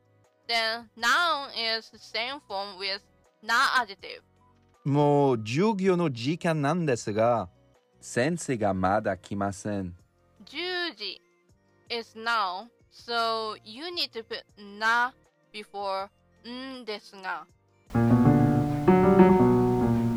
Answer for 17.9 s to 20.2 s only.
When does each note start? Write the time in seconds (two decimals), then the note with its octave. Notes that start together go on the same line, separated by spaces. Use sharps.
17.95 A#2
18.10 B2
18.25 D3
18.88 F#3
19.03 G3
19.19 F#3
19.29 F#3
19.39 B2
19.81 A#2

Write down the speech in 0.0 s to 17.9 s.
Then, noun is the same form with な additive. もう授業の時間なんですが、先生がまだ来ません。10時。Is noun, so you need to put な before んですが。